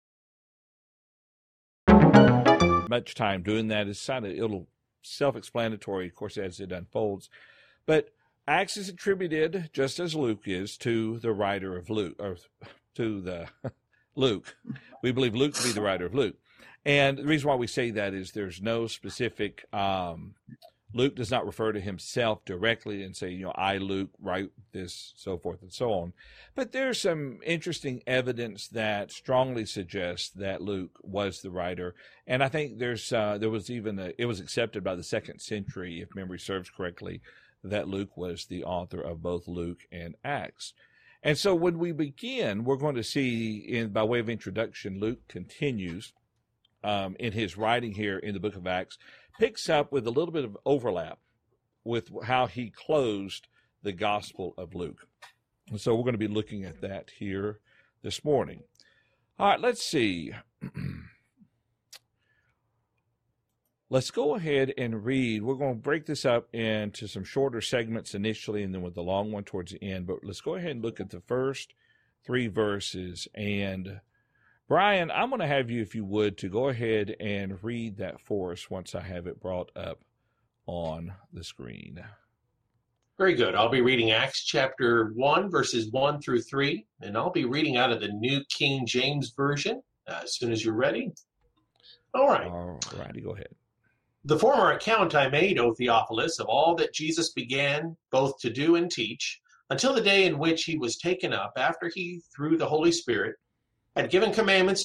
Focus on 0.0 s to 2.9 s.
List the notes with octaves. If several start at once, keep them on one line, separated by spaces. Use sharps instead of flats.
D2 F#3 G#3 A3
D3 D#3 F3 C#4
C3 G#3 C#4 A#4 F#6
B2
C#4 E4 G#4 D5
F2 D6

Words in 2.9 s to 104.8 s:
much time doing that. It's kind of it'll self-explanatory, of course, as it unfolds. But Acts is attributed, just as Luke is, to the writer of Luke, or to the Luke. We believe Luke to be the writer of Luke. And the reason why we say that is there's no specific, um, Luke does not refer to himself directly and say, you know, I, Luke, write this, so forth and so on. But there's some interesting evidence that strongly suggests that Luke was the writer. And I think there's, uh, there was even a, it was accepted by the second century, if memory serves correctly, that Luke was the author of both Luke and Acts. And so when we begin, we're going to see in, by way of introduction, Luke continues um, in his writing here in the book of Acts picks up with a little bit of overlap with how he closed the Gospel of Luke. And so we're going to be looking at that here this morning. All right, let's see. let's go ahead and read. We're going to break this up into some shorter segments initially and then with the long one towards the end. But let's go ahead and look at the first three verses and Brian, I'm going to have you, if you would, to go ahead and read that for us once I have it brought up on the screen. Very good. I'll be reading Acts chapter 1, verses 1 through 3, and I'll be reading out of the New King James Version uh, as soon as you're ready. All right. All righty, go ahead. The former account I made, O Theophilus, of all that Jesus began both to do and teach, until the day in which he was taken up, after he, through the Holy Spirit, had given commandments